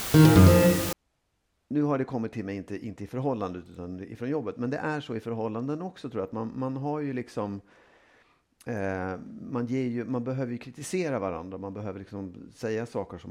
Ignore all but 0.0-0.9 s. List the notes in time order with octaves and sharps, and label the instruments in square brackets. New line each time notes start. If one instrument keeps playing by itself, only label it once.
[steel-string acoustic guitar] D#3
A#2
F#2
F3